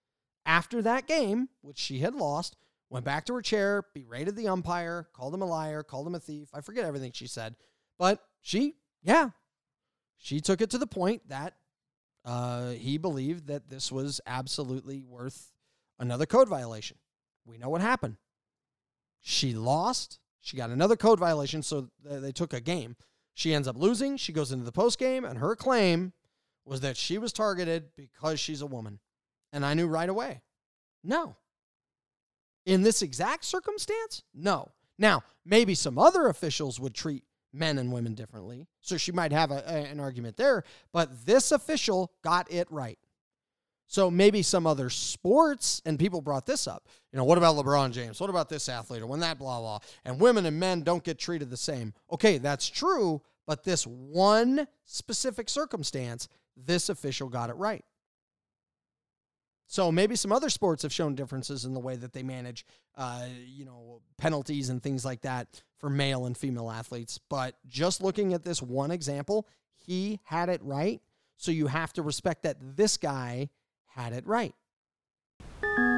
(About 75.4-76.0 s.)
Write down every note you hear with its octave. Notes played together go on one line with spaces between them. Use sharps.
G#4 A6
B3 G#6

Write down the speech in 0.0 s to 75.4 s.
After that game, which she had lost, went back to her chair, berated the umpire, called him a liar, called him a thief. I forget everything she said. But she, yeah, she took it to the point that uh, he believed that this was absolutely worth another code violation. We know what happened. She lost. She got another code violation, so they took a game. She ends up losing. She goes into the post game, and her claim was that she was targeted because she's a woman. And I knew right away no, in this exact circumstance, no. Now, maybe some other officials would treat men and women differently. So she might have a, a, an argument there, but this official got it right. So maybe some other sports, and people brought this up. You know, what about LeBron James? What about this athlete? Or when that blah, blah. And women and men don't get treated the same. Okay, that's true, But this one specific circumstance, this official got it right. So maybe some other sports have shown differences in the way that they manage, uh, you know, penalties and things like that for male and female athletes. But just looking at this one example, he had it right. So you have to respect that this guy had it right.